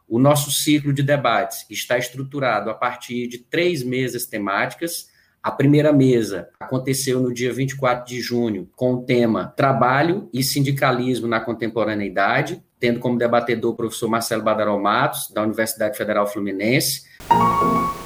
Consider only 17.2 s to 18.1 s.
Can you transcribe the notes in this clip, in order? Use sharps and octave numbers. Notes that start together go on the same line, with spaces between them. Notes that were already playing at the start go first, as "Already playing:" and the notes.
A#2 F3 G#3 A#5
C#6
C#6
C3 F3 A#3 C#6
C#6